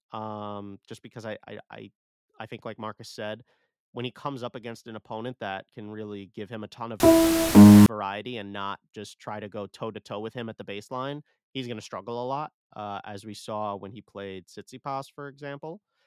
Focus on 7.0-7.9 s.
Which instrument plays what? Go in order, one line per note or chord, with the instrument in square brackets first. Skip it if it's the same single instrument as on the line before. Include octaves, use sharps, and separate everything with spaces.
[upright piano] E4
G#2